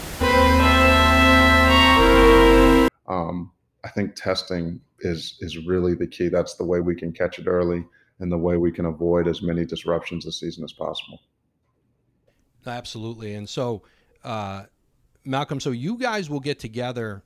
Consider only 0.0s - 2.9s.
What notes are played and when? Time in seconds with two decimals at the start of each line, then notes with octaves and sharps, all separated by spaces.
0.20 D#2 C4 B4 C5
0.61 E5 A5
1.67 A#5 C#6
1.98 F#1 E4 A#4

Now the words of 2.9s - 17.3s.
um, I think testing is is really the key. That's the way we can catch it early and the way we can avoid as many disruptions this season as possible. Absolutely. And so, uh, Malcolm, so you guys will get together.